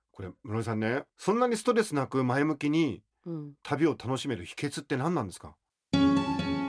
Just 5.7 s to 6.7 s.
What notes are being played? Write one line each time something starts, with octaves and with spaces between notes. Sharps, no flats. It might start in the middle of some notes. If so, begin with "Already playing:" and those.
C#4
A5
C#4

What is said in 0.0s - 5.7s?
これ室井さんねそんなにストレスなく前向きにうん。旅を楽しめる秘訣って何なんですか？